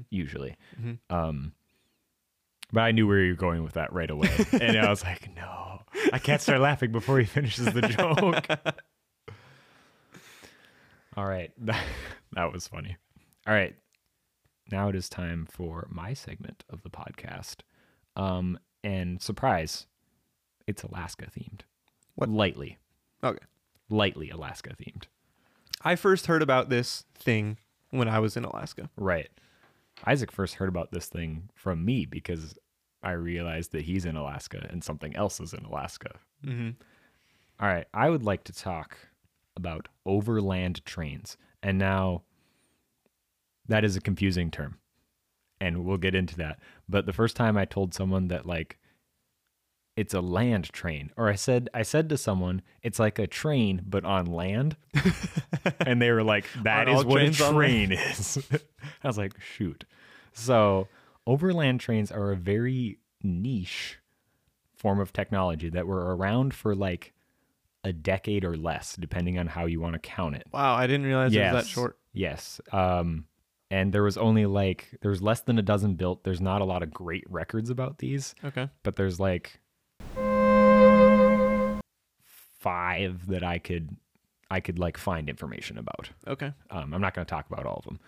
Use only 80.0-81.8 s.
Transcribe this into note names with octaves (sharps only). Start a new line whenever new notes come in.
G#3 C5